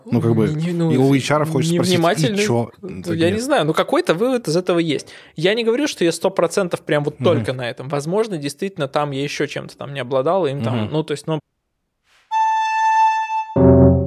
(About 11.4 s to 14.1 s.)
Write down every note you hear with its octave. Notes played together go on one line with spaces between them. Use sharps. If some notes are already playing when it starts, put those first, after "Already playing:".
A5
F2 C3 F#3